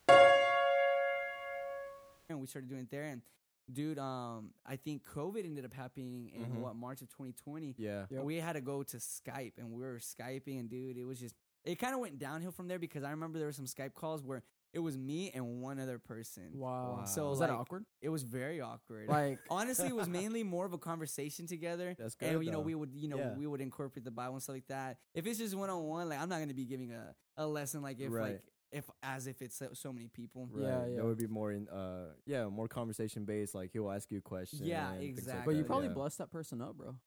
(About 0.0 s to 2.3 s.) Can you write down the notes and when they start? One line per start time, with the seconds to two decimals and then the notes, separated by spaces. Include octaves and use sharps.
0.09 C#5 F5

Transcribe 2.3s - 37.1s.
And we started doing it there. And dude, um, I think COVID ended up happening in Mhm. what March of 2020. yeah. Yep. We had to go to Skype, and we were skyping, and dude, it was just it kind of went downhill from there because I remember there were some Skype calls where it was me and one other person. Wow. Wow. So was that like, awkward? It was very awkward. Like, honestly, it was mainly more of a conversation together. That's good. and you know, though. we would you know Yeah. we would incorporate the Bible and stuff like that. If it's just one on one, like I'm not gonna be giving a, a lesson like if Right. like if as if it's so, so many people. Right. Yeah, yeah. There would be more in uh yeah, more conversation based, like he'll ask you a question. Yeah, and things like exactly. but you probably yeah. blessed that person up, bro.